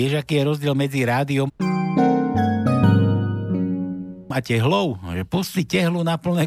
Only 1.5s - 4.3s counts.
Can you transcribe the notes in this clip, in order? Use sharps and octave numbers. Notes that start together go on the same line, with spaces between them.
D#3 F#3 G5 C6 D7
A3 C4 D4 A#4 F#5
G2 A3 F#5 G#6
C3 B3 C#4 D#5 D#6
G#2 F3 G3 A#4 F#6
F#3 C#4